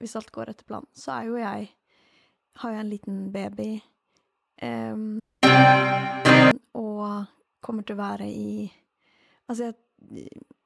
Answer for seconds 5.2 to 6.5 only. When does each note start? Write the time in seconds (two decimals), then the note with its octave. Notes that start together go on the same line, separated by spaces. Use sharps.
5.43 C3 G3 C4 G5
6.25 C3 D#3 G3 C4 D#4